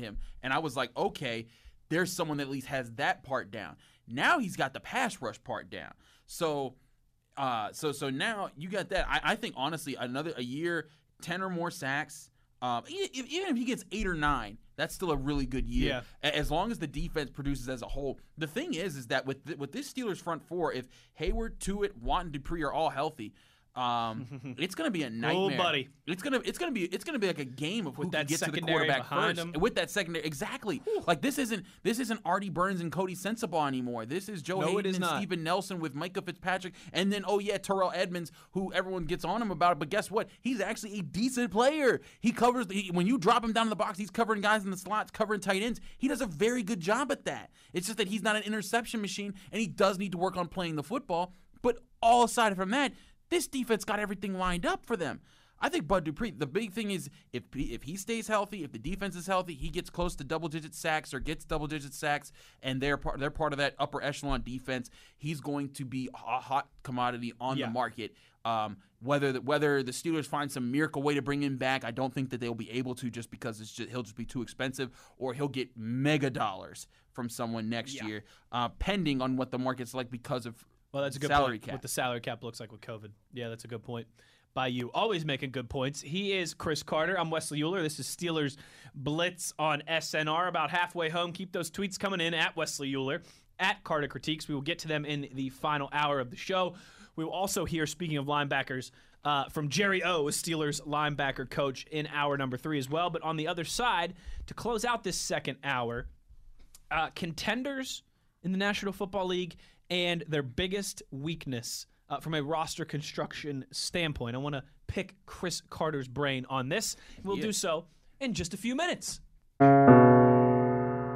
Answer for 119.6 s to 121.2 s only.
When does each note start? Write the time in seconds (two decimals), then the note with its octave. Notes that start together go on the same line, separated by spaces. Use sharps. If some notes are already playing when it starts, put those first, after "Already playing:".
Already playing: C#3
119.88 B2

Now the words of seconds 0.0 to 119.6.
him. And I was like, okay, there's someone that at least has that part down. Now he's got the pass rush part down. So uh, so so now you got that. I, I think honestly, another a year, ten or more sacks. Um, even if he gets eight or nine, that's still a really good year. Yeah. As long as the defense produces as a whole. The thing is, is that with th- with this Steelers front four, if Heyward, Tuitt, Watt, and Dupree are all healthy, Um, it's going to be a nightmare, buddy. It's gonna it's gonna be it's gonna be like a game of who that can get to the secondary quarterback behind first. him. With that secondary, exactly. Like this isn't this isn't Artie Burns and Coty Sensabaugh anymore. This is Joe No, Haden is and not. Steven Nelson with Minkah Fitzpatrick, and then oh yeah, Terrell Edmunds, who everyone gets on him about. But guess what? He's actually a decent player. He covers he, when you drop him down in the box. He's covering guys in the slots, covering tight ends. He does a very good job at that. It's just that he's not an interception machine, and he does need to work on playing the football. But all aside from that, this defense got everything lined up for them. I think Bud Dupree. The big thing is if he, if he stays healthy, if the defense is healthy, he gets close to double digit sacks or gets double digit sacks, and they're part they're part of that upper echelon defense. He's going to be a hot commodity on Yeah. the market. Um, whether the, whether the Steelers find some miracle way to bring him back, I don't think that they'll be able to just because it's just, he'll just be too expensive, or he'll get mega dollars from someone next Yeah. year, uh, pending on what the market's like because of Well, that's a good salary point. cap. What the salary cap looks like with COVID. Yeah, that's a good point. By you, always making good points. He is Chris Carter. I'm Wesley Euler. This is Steelers Blitz on SNR. About halfway home. Keep those tweets coming in at Wesley Euler, at Carter Critiques. We will get to them in the final hour of the show. We will also hear, speaking of linebackers, uh, from Jerry O, Steelers linebacker coach, in hour number three as well. But on the other side, to close out this second hour, uh, contenders in the National Football League and their biggest weakness uh, from a roster construction standpoint. I want to pick Chris Carter's brain on this. We'll Yeah. do so in just a few minutes.